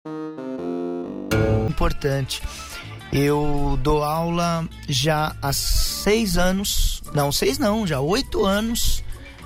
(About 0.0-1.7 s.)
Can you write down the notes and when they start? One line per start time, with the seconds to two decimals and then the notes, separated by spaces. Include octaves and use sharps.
0.05 D#3
0.37 C3
0.58 F2
1.03 G1
1.31 G#1 D2 A2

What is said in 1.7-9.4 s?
importante. Eu dou aula já há seis anos, não, seis não, já oito anos,